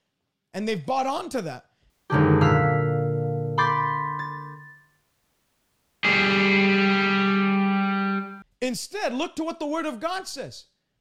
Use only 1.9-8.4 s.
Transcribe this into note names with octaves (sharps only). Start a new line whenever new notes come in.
G#1 F#2 D3 G4
A#2 F5 E6 F#6 B6
B5 C6 D6 G6 A6 B6
A6
G3 G#4